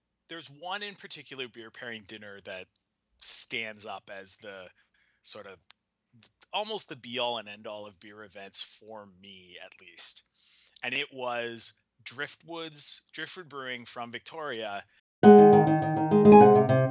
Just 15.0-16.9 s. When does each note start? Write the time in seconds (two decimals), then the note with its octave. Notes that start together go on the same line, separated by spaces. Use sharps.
15.23 G#3 F#5
15.38 D#3
15.53 D#3
15.67 D#3
15.82 D#3
15.96 D#3
16.11 G#3
16.25 G#3
16.32 G#5
16.40 C3 F#5
16.55 C3
16.69 C3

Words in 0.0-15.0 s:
there's one in particular beer pairing dinner that stands up as the sort of almost the be all and end all of beer events for me at least. And it was Driftwood's Driftwood Brewing from Victoria